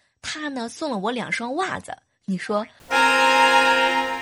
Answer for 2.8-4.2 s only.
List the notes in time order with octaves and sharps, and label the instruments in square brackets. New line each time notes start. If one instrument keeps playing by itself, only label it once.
[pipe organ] C4 F4 A#4 [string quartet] G#5 A#5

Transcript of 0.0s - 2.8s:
她呢送了我两双袜子，你说